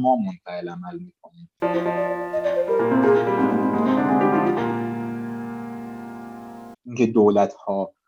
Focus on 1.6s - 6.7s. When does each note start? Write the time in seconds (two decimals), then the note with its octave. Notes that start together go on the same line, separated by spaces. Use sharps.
1.62 F3 D5
1.74 F3 C5
1.85 F3 D#5
1.96 D5
2.33 D#5
2.44 D5
2.56 C5
2.68 G3 A#4
2.79 A#2 A#3
2.91 C3 C4
3.03 A#2 A#3 G#4
3.15 A#2 A#3
3.27 G3
3.38 G#2 G#3 C4
3.50 G3 A#3
3.62 G3 C4
3.73 G#2 G#3 A#3
3.85 C3 C4
3.97 D3 D4
4.09 G#3 C4 G#4
4.21 G3 D4 G4
4.32 F3 D#4 F4
4.45 F4
4.57 A#2 A#3